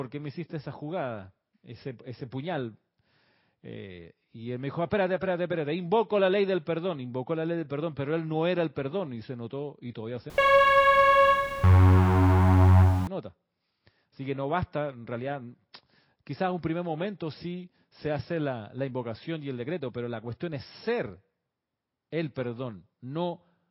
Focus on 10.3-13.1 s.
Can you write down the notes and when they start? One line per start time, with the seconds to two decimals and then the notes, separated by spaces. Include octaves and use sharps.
10.38 C#5
11.63 F#2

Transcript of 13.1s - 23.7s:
nota. Así que no basta, en realidad, quizás en un primer momento sí se hace la, la invocación y el decreto, pero la cuestión es ser el perdón, no